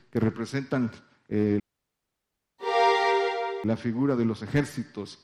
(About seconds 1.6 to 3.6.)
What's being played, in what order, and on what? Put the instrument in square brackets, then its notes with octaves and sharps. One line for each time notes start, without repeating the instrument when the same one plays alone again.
[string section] G4 A#4 F5